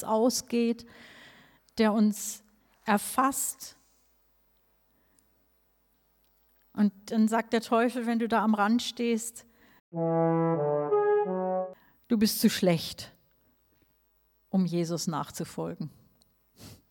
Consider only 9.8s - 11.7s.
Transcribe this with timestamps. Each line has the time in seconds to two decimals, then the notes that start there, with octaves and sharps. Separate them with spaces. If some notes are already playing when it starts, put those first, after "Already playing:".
9.95 E3
10.55 D3
10.89 G#4
11.25 F#3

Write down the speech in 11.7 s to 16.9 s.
du bist zu schlecht, um Jesus nachzufolgen.